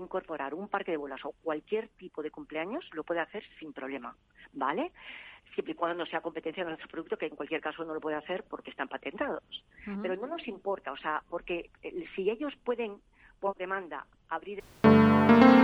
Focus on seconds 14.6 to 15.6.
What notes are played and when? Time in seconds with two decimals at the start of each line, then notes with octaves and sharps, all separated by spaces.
14.84 G2 D3 A3
15.29 A#3
15.41 C4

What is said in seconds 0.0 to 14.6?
incorporar un parque de bolas o cualquier tipo de cumpleaños, lo puede hacer sin problema, ¿vale? Siempre y cuando no sea competencia de nuestro producto, que en cualquier caso no lo puede hacer porque están patentados. Pero no nos importa, o sea, porque eh, si ellos pueden por demanda abrir